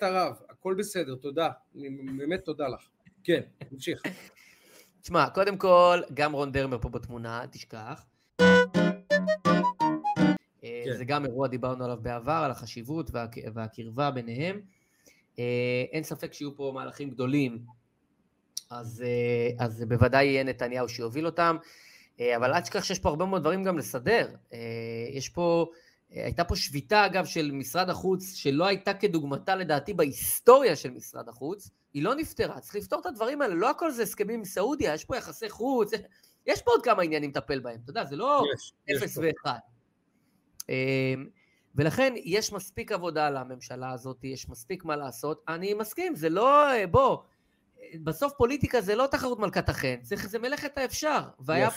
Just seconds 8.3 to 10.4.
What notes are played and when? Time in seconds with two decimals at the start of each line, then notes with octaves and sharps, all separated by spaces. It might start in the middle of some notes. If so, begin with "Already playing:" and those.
8.39 F#2 B4
8.74 F3 G#3 D4 F4
9.10 F#2 D5
9.27 D#5
9.45 F3 G#3 D4 F4 D6
9.63 B5
9.80 D#2 A#5
10.04 G#5
10.16 D#3 F#3 B3 D4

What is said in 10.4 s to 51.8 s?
אה, כן. זה גם אירוע, דיברנו עליו בעבר, על החשיבות וה, והקרבה ביניהם. אה, אין ספק שיהיו פה מהלכים גדולים, אז, אה, אז בוודאי יהיה נתניהו שיוביל אותם, אבל אל תשכח שיש פה הרבה מאוד דברים גם לסדר. יש פה, הייתה פה שביתה, אגב, של משרד החוץ, שלא הייתה כדוגמתה לדעתי בהיסטוריה של משרד החוץ, היא לא נפתרה, צריך לפתור את הדברים האלה, לא הכל זה הסכמים עם סעודיה, יש פה יחסי חוץ, יש פה עוד כמה עניינים לטפל בהם, אתה יודע, זה לא אפס ואחד. ולכן יש מספיק עבודה לממשלה הזאת, יש מספיק מה לעשות. אני מסכים, זה לא, בוא, בסוף פוליטיקה זה לא תחרות מלכת החן, זה, זה מלאכת האפשר. והיה יפה.